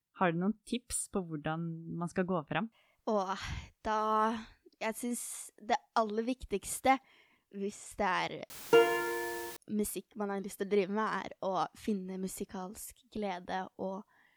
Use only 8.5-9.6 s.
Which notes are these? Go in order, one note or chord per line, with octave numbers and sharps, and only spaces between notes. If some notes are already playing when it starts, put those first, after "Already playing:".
F4 A#4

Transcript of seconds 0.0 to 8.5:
har du noen tips på hvordan man skal gå fram? Og da Jeg syns det aller viktigste hvis det er